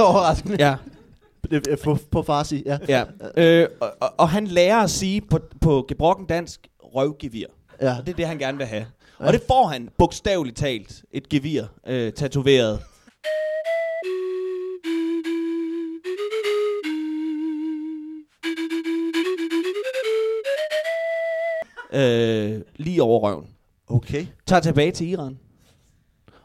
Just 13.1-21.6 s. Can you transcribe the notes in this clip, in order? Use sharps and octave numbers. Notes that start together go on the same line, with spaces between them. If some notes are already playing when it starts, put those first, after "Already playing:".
D#5
E5
F#4
E4
E4
F#4
G#4
A4
G#4
D#4
E4
E4
E4
E4
E4
F#4
E4
E4
F#4
G#4
C5
C5
A4
C#5
D#5
D#5
E5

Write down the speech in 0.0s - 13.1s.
Overraskende. Ja. Det er på, på farsi, ja. Ja. Øh, og, og, og han lærer at sige på, på gebrokken dansk, røvgevir. ja. Og det er det, han gerne vil have. Ja. Og det får han bogstaveligt talt, et gevir, øh, tatoveret